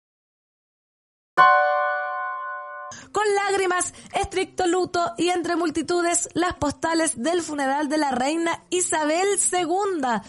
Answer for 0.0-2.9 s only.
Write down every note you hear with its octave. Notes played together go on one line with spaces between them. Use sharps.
D5 F#5 C6 C#6